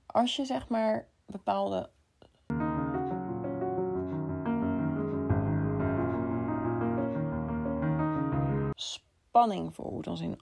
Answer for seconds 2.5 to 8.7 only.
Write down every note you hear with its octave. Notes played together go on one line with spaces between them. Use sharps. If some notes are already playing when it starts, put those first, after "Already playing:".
Already playing: D#2 C#3 A#3
D#4
C#3
F#4
F#3
A#2
C#4
F#4
F#3
F#2
D#3
F#2
A#3
F#2
D#3
G#3
F#2
G#1
D#3
G#3
F#2
A#2
A#3
A#2
D#4
A#2
A#3
C#4
D#3
D#2
A#3
C#4
D#3
D#4
C#3
C#2
G#3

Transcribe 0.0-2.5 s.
als je zeg maar bepaalde